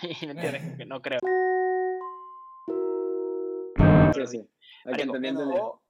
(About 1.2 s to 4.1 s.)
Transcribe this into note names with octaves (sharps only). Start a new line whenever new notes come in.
F#4 F#5 A#6
C6
E4 F#4 A#4
F#1 G2 D#3 D#4 D#5 G6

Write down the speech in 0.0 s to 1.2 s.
y no entiendes, no creo.